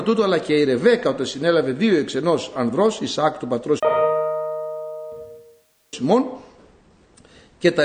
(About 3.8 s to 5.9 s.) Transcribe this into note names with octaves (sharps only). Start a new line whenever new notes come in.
A#4 D#5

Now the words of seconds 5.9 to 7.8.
Σιμών και τα